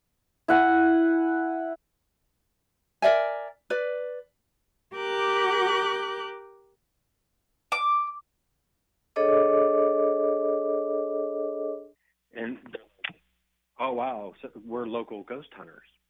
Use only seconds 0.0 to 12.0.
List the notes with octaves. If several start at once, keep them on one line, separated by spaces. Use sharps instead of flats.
E4 F#5 G#5
A#4 D5 E5 G#5
B4 D5
G4 A#4 D6 F#6 G6
D6
D4 G#4 A4 C#5 D#5 D6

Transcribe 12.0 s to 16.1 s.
And oh wow, so we're local ghost hunters.